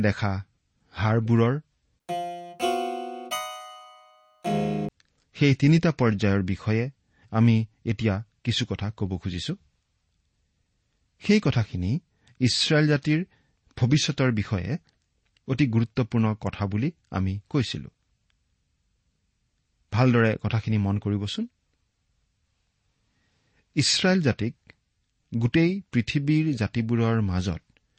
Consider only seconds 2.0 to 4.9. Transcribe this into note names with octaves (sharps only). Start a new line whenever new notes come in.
F3
B3 C4 F4 F#4
D#5 F#5 B5 C6 D#6
D#2 G#2 F3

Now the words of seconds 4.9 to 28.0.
সেই তিনিটা পৰ্যায়ৰ বিষয়ে আমি এতিয়া কিছু কথা ক'ব খুজিছো। সেই কথাখিনি ইছৰাইল জাতিৰ ভৱিষ্যতৰ বিষয়ে অতি গুৰুত্বপূৰ্ণ কথা বুলি আমি কৈছিলো। ভালদৰে কথাখিনি মন কৰিবচোন। ইছৰাইল জাতিক গোটেই পৃথিৱীৰ জাতিবোৰৰ মাজত